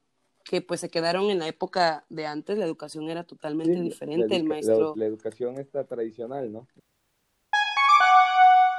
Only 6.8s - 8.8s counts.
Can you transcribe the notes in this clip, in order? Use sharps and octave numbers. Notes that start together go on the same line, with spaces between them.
G#5
G#5
C#6
D6
F#5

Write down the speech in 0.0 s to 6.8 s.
que pues se quedaron en la época de antes, la educación era totalmente diferente, el maestro... La, educación está tradicional, ¿no?